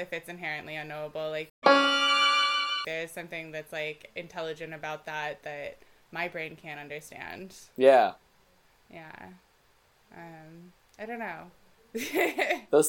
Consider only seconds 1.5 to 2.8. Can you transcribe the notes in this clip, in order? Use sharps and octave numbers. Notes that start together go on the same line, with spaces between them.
C#4 D6 F6 F#6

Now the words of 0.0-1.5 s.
if it's inherently unknowable. Like,